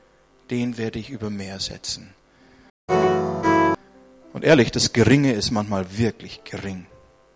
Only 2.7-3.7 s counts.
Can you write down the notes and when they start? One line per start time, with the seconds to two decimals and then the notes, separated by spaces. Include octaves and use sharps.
2.89 F#2 C#3 E3 A3 F#4
3.43 F#2 C#3 E3 A3 E4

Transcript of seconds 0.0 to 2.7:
den werde ich über mehr setzen.